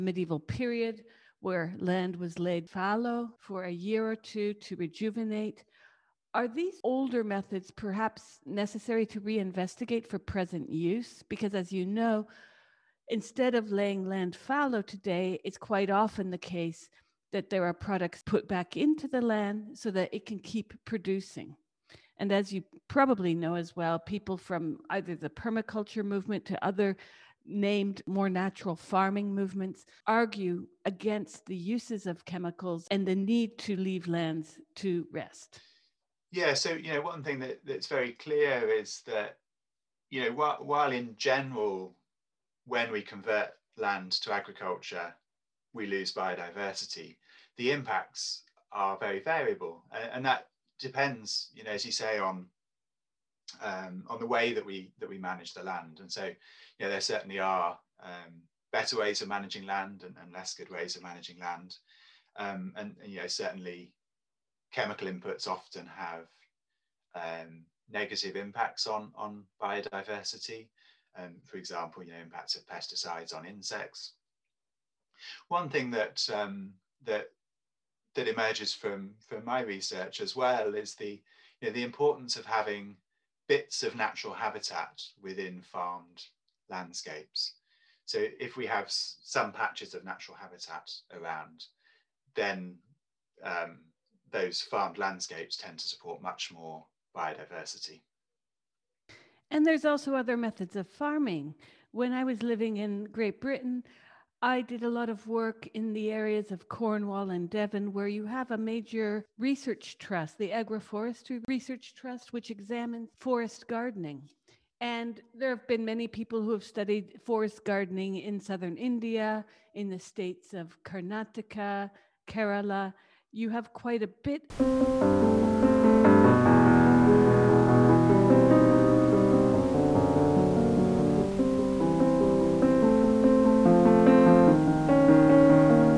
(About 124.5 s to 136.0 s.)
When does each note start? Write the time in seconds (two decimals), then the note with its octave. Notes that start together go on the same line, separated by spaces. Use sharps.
124.60 C4
124.81 C4
125.01 G2
125.22 A3
125.43 A3
125.63 C4
125.84 A3
126.05 G2
126.24 B2
126.45 E2
126.66 E2
126.86 B3
127.07 G#3
127.27 B2
127.48 E2
127.68 B2
127.89 E3
128.09 G3
128.30 C4
128.51 D#4
128.71 D#4
128.92 D#4
129.13 G3
129.33 C4
129.53 F#2
129.74 D3
129.95 F#2
130.16 D3
130.36 F#3
130.56 A#3
130.77 F#3
130.98 D3
131.18 G3
131.39 C4
131.59 G3
131.80 E3
132.00 C4
132.21 G3
132.41 E3
132.62 C4
132.82 A3
133.03 A3
133.24 C4
133.44 A3
133.65 F3
133.85 A3
134.07 C4
134.26 F3
134.47 D#3
134.67 D#3
134.89 C#4
135.08 D#3
135.29 C#4
135.50 D#3
135.70 A#3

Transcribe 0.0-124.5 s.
medieval period, where land was laid fallow for a year or two to rejuvenate. Are these older methods perhaps necessary to reinvestigate for present use? Because, as you know, instead of laying land fallow today, it's quite often the case that there are products put back into the land so that it can keep producing. And as you probably know as well, people from either the permaculture movement to other named more natural farming movements argue against the uses of chemicals and the need to leave lands to rest. Yeah, so you know, one thing that, that's very clear is that you know, while, while in general, when we convert land to agriculture, we lose biodiversity. The impacts are very variable, and, and that depends, you know, as you say, on um, on the way that we that we manage the land. And so, know, there certainly are um, better ways of managing land and, and less good ways of managing land. Um, and, and, you know, certainly chemical inputs often have um, negative impacts on, on biodiversity. Um, for example, you know, impacts of pesticides on insects. One thing that, um, that, that emerges from, from my research as well is the, you know, the importance of having bits of natural habitat within farmed landscapes. So if we have some patches of natural habitat around, then um, those farmed landscapes tend to support much more biodiversity. And there's also other methods of farming. When I was living in Great Britain, I did a lot of work in the areas of Cornwall and Devon, where you have a major research trust, the Agroforestry Research Trust, which examines forest gardening. And there have been many people who have studied forest gardening in southern India, in the states of Karnataka, Kerala. You have quite a bit